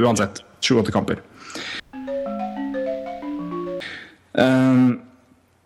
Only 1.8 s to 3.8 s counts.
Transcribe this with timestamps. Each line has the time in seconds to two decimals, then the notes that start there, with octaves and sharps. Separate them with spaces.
1.93 C4
2.07 C#5
2.26 G#3
2.39 F#5
2.56 C#4
2.74 C5
2.86 E5
3.06 F5
3.22 D4
3.39 F3
3.51 F4
3.66 C#5